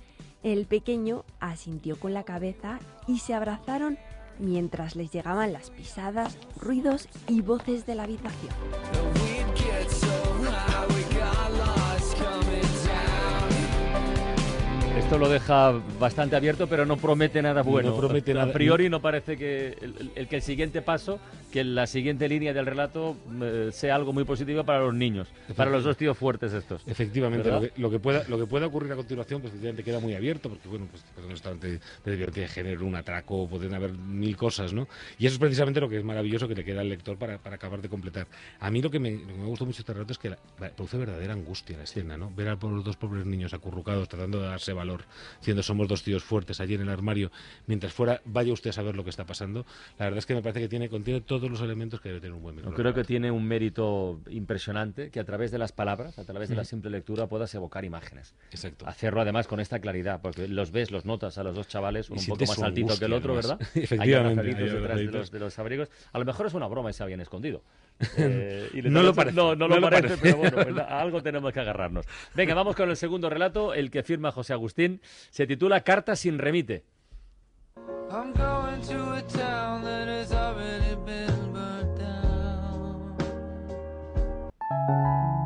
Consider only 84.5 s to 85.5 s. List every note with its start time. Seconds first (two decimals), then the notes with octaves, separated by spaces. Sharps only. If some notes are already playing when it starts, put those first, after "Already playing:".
84.61 A5
84.71 C#3 E5 G#5
84.88 C#3 F#5 A5
84.99 A5
85.04 C#2 G#5 B5
85.22 E3